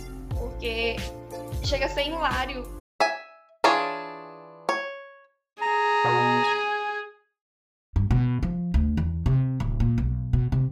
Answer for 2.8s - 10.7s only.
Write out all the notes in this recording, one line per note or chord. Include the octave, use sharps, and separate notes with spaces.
E5 G#5
E3 D4 F4 G#4 C#5
C#5
G#4 A#5
B2
G#5
G2
B2
F3
D2
E2
C3
D1
A#2
B1
B2
C3